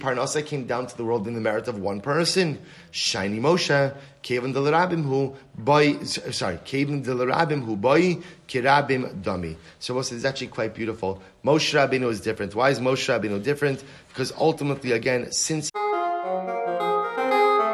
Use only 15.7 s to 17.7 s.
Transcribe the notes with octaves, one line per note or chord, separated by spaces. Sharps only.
G#4
F4
F#3
A#3
F3
G#4
A#4
C4
G#4
A3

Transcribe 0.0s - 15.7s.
Parnasa came down to the world in the merit of one person. Shiny Moshe, Kevin de Rabim who by sorry, Kevin de Rabim who by Kirabim Dami. So this is actually quite beautiful. Moshe Rabbeinu is different. Why is Moshe Rabbeinu different? Because ultimately, again, since